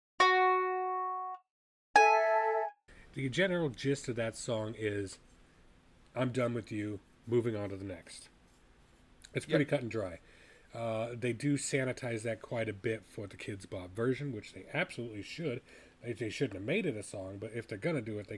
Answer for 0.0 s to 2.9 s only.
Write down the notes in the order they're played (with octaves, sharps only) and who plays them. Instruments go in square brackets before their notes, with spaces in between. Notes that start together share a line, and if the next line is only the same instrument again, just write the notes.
[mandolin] F#4
[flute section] A4 E5 [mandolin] G#5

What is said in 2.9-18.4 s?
The general gist of that song is, "I'm done with you, moving on to the next." It's pretty Yep. cut and dry. Uh, they do sanitize that quite a bit for the Kidz Bop version, which they absolutely should. They, they shouldn't have made it a song, but if they're gonna do it, they